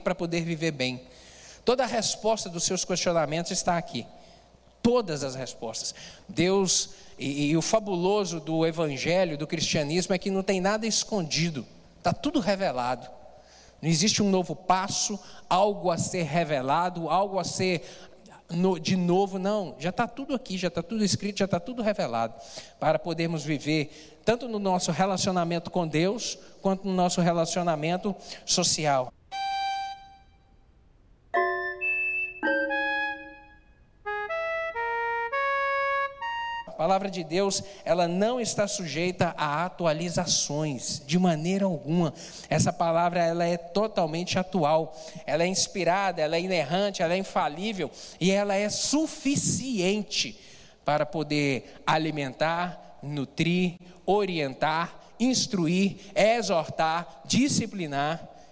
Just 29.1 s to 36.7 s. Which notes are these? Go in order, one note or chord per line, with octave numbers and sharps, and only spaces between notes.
G5
F#4 D5 F5 A6
E7
D#4 E4 C#5 G6
G#5
G#4
E5
A#4
C#5
A#5